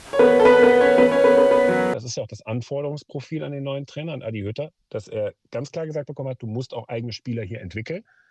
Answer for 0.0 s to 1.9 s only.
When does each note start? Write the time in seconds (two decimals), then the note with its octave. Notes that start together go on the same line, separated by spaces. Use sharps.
0.13 C#5
0.19 B3 B4
0.39 A4
0.45 B3 B4
0.63 B3 B4
0.81 C#4 C#5
0.98 B3 B4
1.11 C#4 C#5
1.24 B3 B4
1.37 B3 B4
1.51 B3 B4
1.68 F#3 F#4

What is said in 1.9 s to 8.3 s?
Das ist ja auch das Anforderungsprofil an den neuen Trainer, an Adi Hütter, dass er ganz klar gesagt bekommen hat, du musst auch eigene Spieler hier entwickeln,